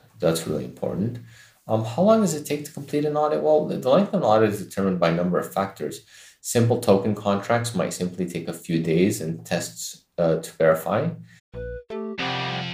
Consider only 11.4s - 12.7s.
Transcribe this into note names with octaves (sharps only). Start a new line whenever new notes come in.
A#1 B4
A3 G4
C2 F2 C3 G3 F#5